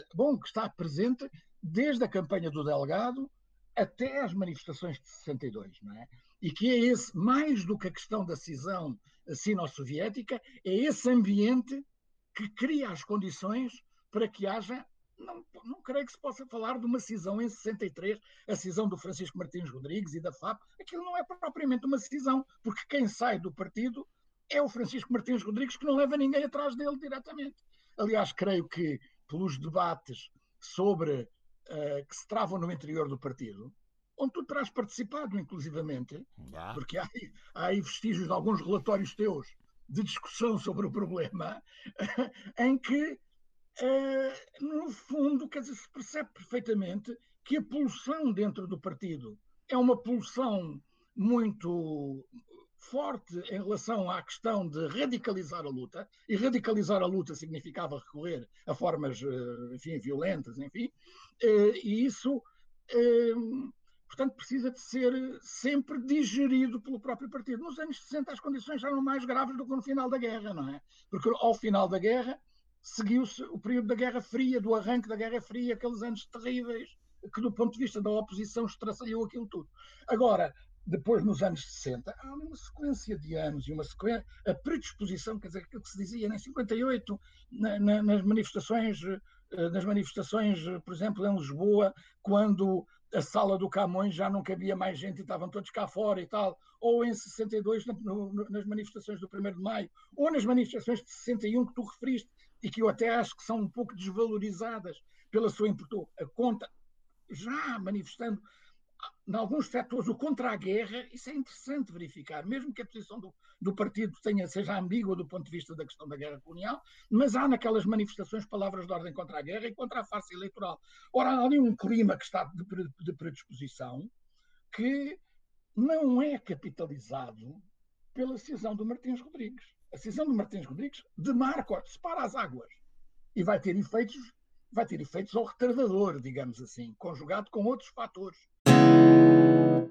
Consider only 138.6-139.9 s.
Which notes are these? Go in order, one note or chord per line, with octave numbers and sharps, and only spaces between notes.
C#3 E3 G#3 B3 D#4